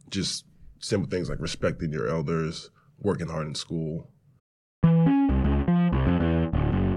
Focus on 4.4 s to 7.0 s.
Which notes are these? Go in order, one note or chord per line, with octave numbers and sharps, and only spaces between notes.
E3
C#4
C2
C#2
F3
C2
F2
E2
D1
F#1